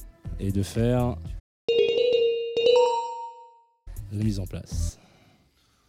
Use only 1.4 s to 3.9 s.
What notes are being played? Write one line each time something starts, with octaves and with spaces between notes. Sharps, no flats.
A#4
G#4
A#4
B4
A#4
A#4
B4
A#5
A#5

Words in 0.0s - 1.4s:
et de faire